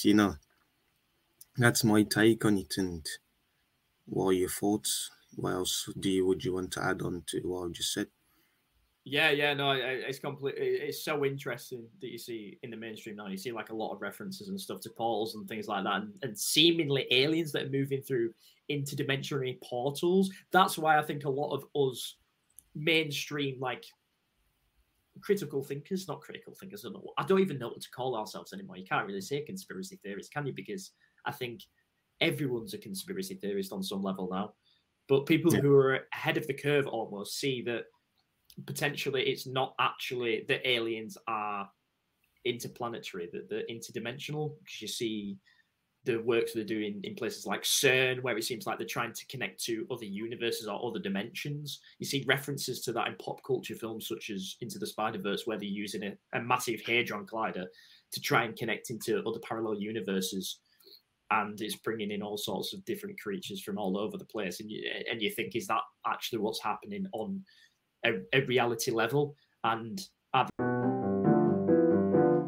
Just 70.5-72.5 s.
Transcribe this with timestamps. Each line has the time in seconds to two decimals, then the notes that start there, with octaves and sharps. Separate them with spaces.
70.59 B2
70.80 G3 C4
71.02 G2
71.24 D3 F3 A3
71.46 G2
71.68 F3 B3 E4
71.90 G2
72.12 D3 F3 B3